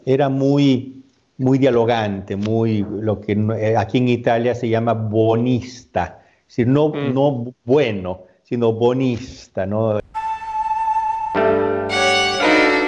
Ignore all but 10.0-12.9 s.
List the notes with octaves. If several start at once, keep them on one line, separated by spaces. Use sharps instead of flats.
A5
G2 G3 A3
G4 C#5 F#5
D4 D#4 F#4 A4 B4 F5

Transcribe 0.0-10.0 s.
Era muy, muy dialogante, muy lo que eh, aquí en Italia se llama bonista, es decir, no, mm. no bueno, sino bonista, ¿no?